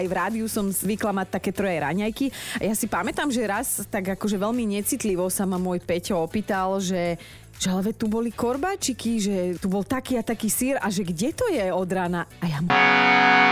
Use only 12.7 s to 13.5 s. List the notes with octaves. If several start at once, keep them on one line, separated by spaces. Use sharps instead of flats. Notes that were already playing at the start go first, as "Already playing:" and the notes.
Already playing: C#3 F#3 B3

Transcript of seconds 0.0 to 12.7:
aj v rádiu som zvykla mať také troje raňajky. A ja si pamätám, že raz tak akože veľmi necitlivo sa ma môj Peťo opýtal, že že ale tu boli korbáčiky, že tu bol taký a taký sír a že kde to je od rána? A ja mu